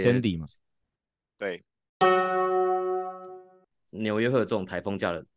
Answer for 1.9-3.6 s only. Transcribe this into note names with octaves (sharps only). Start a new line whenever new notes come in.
F#3 F#4